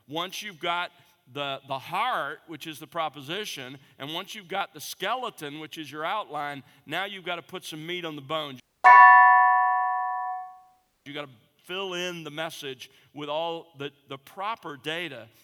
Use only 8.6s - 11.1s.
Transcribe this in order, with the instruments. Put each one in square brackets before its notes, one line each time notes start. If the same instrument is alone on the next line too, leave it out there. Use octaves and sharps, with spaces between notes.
[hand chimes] F#5 B5 C#6 A6 C#7